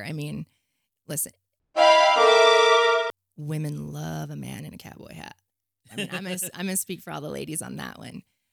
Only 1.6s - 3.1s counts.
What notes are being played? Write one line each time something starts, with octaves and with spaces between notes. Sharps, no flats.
E4 D#5 F5 G5 B5
A4 A#4 E5 D6